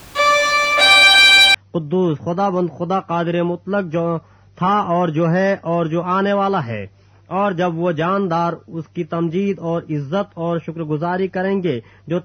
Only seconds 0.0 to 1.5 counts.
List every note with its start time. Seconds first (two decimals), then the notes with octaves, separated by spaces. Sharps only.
0.16 D5
0.79 G5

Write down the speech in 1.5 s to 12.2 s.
قدوس خدا بند خدا قادر مطلق جو تھا اور جو ہے اور جو آنے والا ہے۔ اور جب وہ جاندار اس کی تمجید اور عزت اور شکر گزاری کریں گے جو